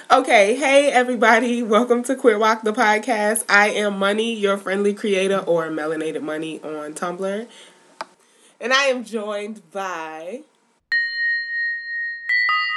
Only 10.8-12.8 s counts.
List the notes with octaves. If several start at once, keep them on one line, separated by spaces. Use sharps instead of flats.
A#6
B6
D#6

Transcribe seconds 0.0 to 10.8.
Okay, hey everybody, welcome to Queer WOC the podcast. I am Money, your friendly creator or Melanated Money on Tumblr. And I am joined by